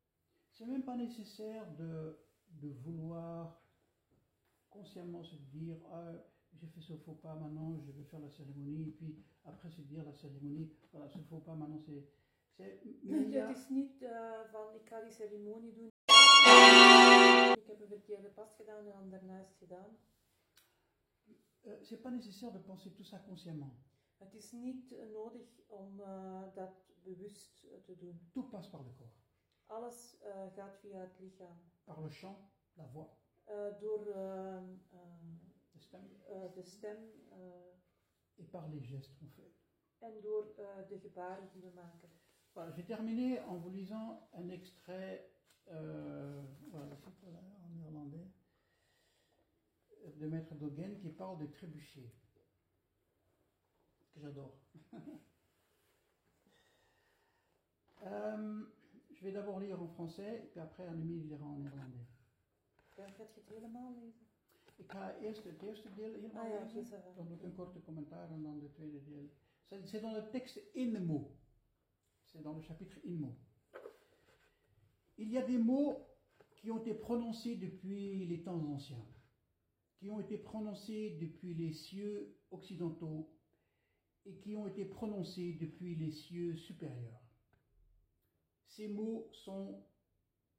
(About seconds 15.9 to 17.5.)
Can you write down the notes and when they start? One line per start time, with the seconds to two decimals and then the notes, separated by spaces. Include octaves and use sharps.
16.10 C#6 F6
16.44 A3 B3 F#4 G4 F6 B6